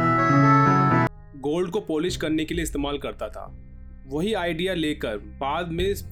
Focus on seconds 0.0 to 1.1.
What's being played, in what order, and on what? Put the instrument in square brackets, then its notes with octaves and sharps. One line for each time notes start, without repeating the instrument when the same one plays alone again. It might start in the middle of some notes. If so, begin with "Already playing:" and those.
Already playing: [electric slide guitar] B2 E3 [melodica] E5
[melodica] C#5
[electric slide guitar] C#3
[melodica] A4
[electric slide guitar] C#3 F#3 [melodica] E4
[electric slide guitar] B2 E3 [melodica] E5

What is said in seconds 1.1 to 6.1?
गोल्ड को पॉलिश करने के लिए इस्तेमाल करता था। वही आइडिया लेकर बाद में